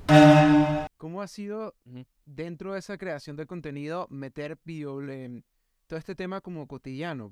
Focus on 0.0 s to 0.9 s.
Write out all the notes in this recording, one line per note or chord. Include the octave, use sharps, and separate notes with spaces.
D3